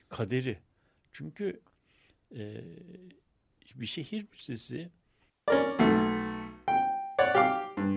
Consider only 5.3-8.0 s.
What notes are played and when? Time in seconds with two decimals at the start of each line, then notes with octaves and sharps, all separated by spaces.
5.48 C#4 A#4 D5
5.79 B1 A3
6.68 G5
7.19 C#5 D5 F#5
7.35 G4 F5 D6
7.77 G2